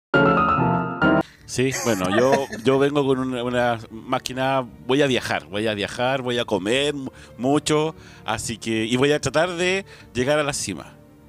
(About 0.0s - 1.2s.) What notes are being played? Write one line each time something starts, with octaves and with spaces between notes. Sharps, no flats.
C#3 F3 A3 C#4 F6
E6
D#6
E6
C3 F3 A#3
D#3 G3 C4 E4 F6